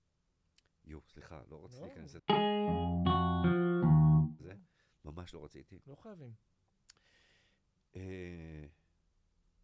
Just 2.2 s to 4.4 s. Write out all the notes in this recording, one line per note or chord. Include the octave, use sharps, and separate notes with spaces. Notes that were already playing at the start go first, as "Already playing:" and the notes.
G#3 G#4
F2
F2 F#4
F3
D#2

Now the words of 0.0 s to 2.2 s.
יו, סליחה, לא רציתי לא, להיכנס לא.